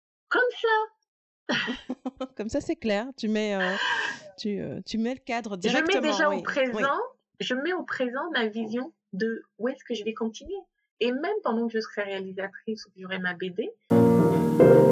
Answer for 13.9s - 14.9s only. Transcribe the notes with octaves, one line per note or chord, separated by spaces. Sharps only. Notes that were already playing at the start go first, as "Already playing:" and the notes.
Already playing: A#2 F3 A#3 C#4
D#3 G3 A#3
C3 D#3 G3 A#3 C5